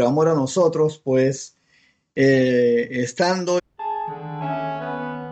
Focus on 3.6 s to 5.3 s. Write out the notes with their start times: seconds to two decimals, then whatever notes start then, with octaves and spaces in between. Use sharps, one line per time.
3.79 G#4 A5
4.08 D3 D#3
4.41 D#2 C#4 E5 G#5
4.80 B3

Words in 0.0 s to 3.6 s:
amor a nosotros, pues eh, estando